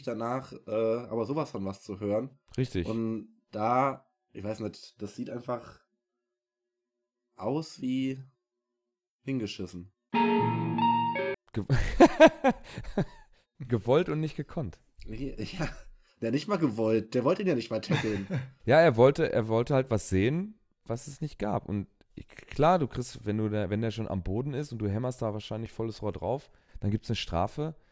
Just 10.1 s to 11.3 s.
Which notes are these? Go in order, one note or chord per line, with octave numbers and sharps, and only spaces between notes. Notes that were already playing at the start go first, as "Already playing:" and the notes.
A#3 G#4 A4 G#5 A#5
A#2 E3
A5 A#5
G4 C#5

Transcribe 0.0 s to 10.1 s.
danach äh, aber sowas von was zu hören. Richtig. Und da, ich weiß nicht, das sieht einfach aus wie hingeschissen.